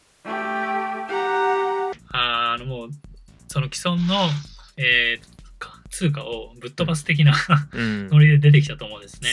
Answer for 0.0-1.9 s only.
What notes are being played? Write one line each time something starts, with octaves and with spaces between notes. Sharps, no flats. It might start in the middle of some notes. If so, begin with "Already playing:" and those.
A3 G4
G4 F#5 A#5